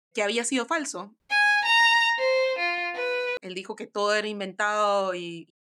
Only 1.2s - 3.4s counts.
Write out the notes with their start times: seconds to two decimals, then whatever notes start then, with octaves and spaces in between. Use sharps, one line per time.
1.31 G#5
1.65 A#5
2.18 C5
2.59 F4
2.95 B4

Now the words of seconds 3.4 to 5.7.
Él dijo que todo era inventado y